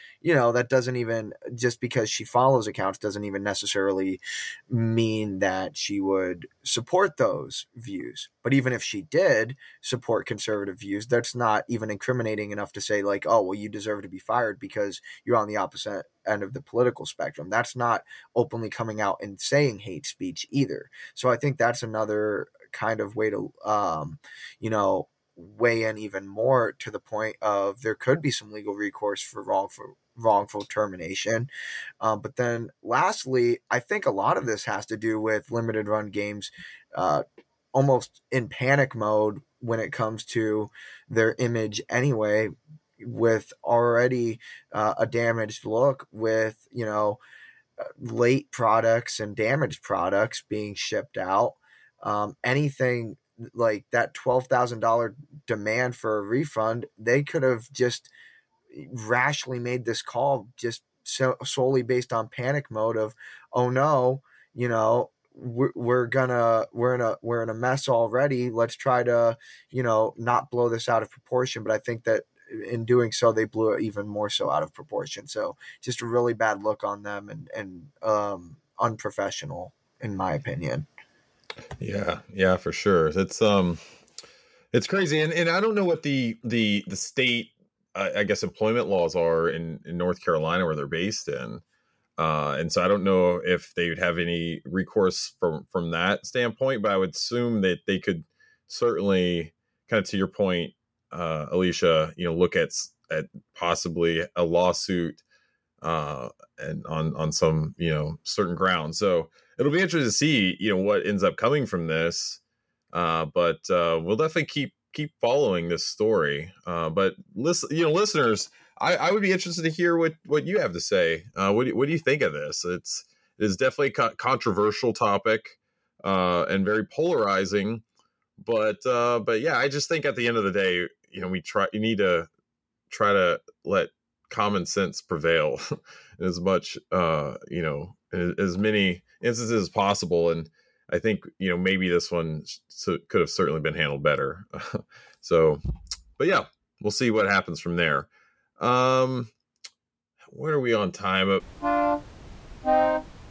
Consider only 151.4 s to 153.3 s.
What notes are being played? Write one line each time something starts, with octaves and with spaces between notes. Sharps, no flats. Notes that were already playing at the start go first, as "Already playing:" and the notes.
D4 F4
C4 D#4